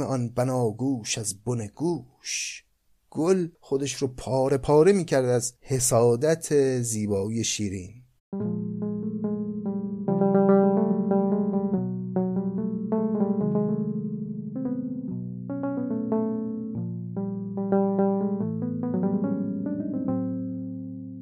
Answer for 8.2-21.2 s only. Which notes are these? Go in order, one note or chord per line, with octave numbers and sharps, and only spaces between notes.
G3
A#2 F3 G#3
G#3
A3
G#3
G3
C#3 F3 G3
G3
G3
G3
G#3
A3
F#3
G3
G#3
G3
B2 F#3
F#3
G3
A3
A3
G#3
G#3
G3
C3 D#3 F#3 G#3
G#3
A3
C4
B3
B2 F#3
C#4
C#4
B3
A3
A3
A#2 F3
G3
G3
G3
G3
G#3
A2 E3 A3
B3
B3
F#3
G3
G#3
C#4
D4
D#4
C4
A2 F#3 C4